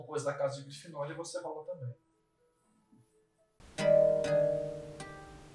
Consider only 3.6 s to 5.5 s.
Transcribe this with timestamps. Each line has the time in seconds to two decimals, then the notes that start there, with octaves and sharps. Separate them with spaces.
3.78 D#3 G3 G#3 A#4 B5
4.24 D3 D#3 G#4
5.00 G4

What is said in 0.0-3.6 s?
alguma coisa da casa de Grifinória, você rola também.